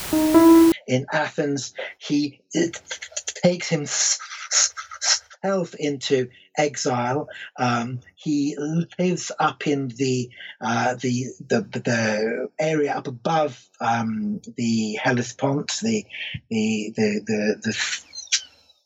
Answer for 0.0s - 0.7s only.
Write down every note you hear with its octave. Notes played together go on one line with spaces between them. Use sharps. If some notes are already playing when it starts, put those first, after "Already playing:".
D#4
E4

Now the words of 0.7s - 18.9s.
in Athens. He takes himself into exile. Um, he lives up in the, uh, the, the the area up above um, the Hellespont, the the the the, the,